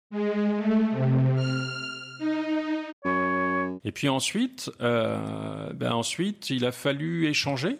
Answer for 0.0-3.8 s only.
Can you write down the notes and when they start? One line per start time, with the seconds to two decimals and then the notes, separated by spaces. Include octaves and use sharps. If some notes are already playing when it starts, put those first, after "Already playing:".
0.10 G#3
0.56 A3
0.91 C3
1.35 F6
2.18 D#4
3.05 F#2 C#5